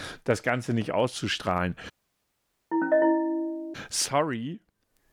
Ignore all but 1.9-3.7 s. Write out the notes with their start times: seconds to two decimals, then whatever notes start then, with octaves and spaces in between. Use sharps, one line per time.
2.71 E4
2.82 C#4
2.92 D#5
3.02 E4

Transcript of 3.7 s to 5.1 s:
Sorry,